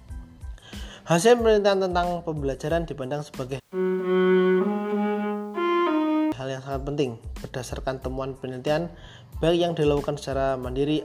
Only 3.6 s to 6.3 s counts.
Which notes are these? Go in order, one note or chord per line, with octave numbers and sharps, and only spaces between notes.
F#3
F#3
G#3
G#3
F4
D#4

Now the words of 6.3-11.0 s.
hal yang sangat penting berdasarkan temuan penelitian baik yang dilakukan secara mandiri